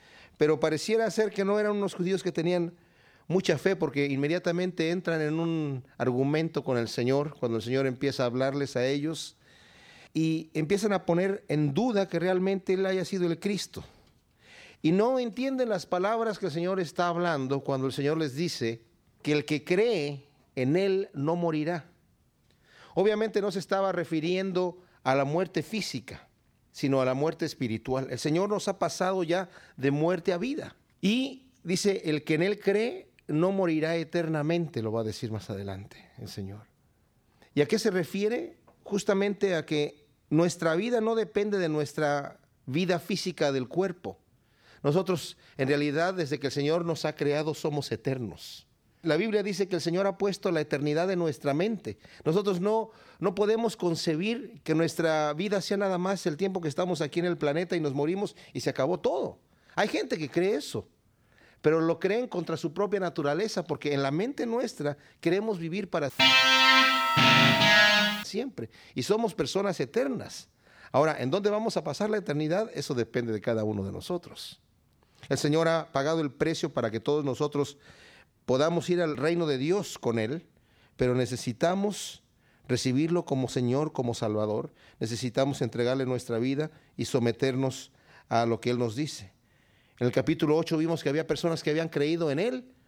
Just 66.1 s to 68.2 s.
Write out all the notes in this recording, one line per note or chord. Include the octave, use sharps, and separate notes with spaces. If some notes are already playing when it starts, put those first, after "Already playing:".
C4 E5 A#5
D#2 C3
G#3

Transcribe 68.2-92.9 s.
siempre y somos personas eternas. Ahora, ¿en dónde vamos a pasar la eternidad? Eso depende de cada uno de nosotros. El Señor ha pagado el precio para que todos nosotros podamos ir al reino de Dios con Él pero necesitamos recibirlo como Señor, como Salvador, necesitamos entregarle nuestra vida y someternos a lo que Él nos dice. En el capítulo 8 vimos que había personas que habían creído en Él,